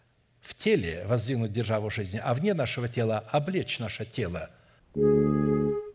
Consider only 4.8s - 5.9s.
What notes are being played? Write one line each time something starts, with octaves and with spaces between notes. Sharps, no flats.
D2 G#4